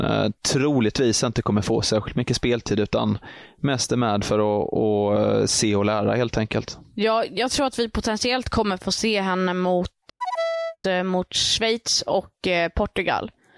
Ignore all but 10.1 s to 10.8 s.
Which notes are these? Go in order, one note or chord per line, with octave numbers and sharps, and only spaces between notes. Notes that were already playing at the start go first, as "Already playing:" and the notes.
B5
F#5
B5
E5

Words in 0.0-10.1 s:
uh, troligtvis inte kommer få särskilt mycket speltid, utan mest är med för att, att se och lära helt enkelt. Ja, jag tror att vi potentiellt kommer få se henne mot,